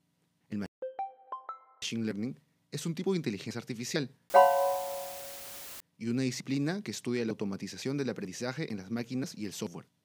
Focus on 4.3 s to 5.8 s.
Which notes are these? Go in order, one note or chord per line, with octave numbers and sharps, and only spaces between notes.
C#5 F5 F#5 A5 B5 C6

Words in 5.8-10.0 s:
y una disciplina que estudia la automatización del aprendizaje en las máquinas y el software.